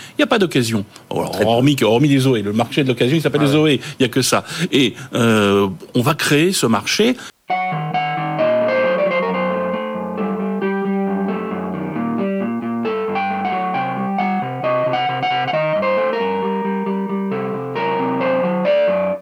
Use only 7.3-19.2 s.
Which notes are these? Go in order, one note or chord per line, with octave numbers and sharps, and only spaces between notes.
F#3 F#5
D#3
D#3 F#5
D#3
A#2 D#5
A3
C5
F#3
D5
F#3
C5
A#4
F#2
C5
A3
A3
F#2
G3 A4
G3
G3 G4
G3
F#2
A3
F#2
D#3
A#2
G3
A#2
A#2
G2 A4
G2
G5
A3
F#5
F#3
C3 G5
G3
G3 F#5
C3
C3 D#5
C3
F#5
C3
F#5
C3
F#5
D#3 D#5
G2
C5
A3
A#4
G2
G3
G3
G3
G3
C3 A4
C3
F#3 A#4
C3
F#2 C5
F#3
A3 D5
F#2